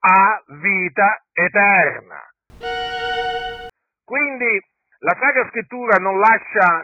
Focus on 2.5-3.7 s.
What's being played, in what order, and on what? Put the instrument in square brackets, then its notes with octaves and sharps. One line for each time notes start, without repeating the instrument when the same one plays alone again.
[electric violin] A#4 F#5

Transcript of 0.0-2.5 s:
ha vita eterna.